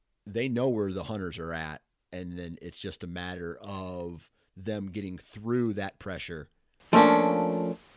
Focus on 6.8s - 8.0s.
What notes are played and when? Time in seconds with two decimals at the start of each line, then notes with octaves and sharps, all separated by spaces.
6.93 F3 A3 A#3 C#4 D4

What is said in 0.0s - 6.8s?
they know where the hunters are at and then it's just a matter of them getting through that pressure